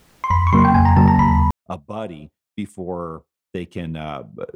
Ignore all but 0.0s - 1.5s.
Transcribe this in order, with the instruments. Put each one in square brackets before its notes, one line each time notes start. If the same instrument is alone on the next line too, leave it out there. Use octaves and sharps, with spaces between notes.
[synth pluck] C6
F2 B5
C#6
C#3 F#3 A#3 C6
G5
F2 G#5
A#5
C#3 F#3 A#3 A5
A#5
D#2 B5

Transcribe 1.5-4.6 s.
a buddy before they can uh,